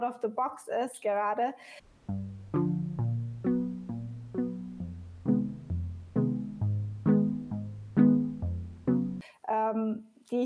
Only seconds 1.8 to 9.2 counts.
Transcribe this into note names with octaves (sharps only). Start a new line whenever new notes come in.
G2
D3 F3
A#2
F#3 B3
A#2
F#3 B3
F2
C3 D#3 G#3 B3
F2
C3 D#3 G#3 B3
G#2
D#3 G#3 B3
G#2
D#3 G#3 B3
F2
C#3 F#3 B3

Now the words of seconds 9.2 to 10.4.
ähm, gehe